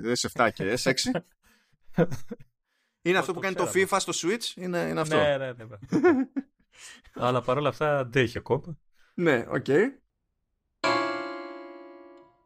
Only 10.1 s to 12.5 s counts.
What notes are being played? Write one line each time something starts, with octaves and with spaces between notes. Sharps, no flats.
C#4 D4 E4 F4 C5 D5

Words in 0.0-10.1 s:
S7 και S6. είναι αυτό που κάνει το FIFA στο Switch, είναι, είναι αυτό. Ναι, ναι, ναι. Αλλά παρόλα αυτά αντέχει ακόμα. Ναι, OK. Okay.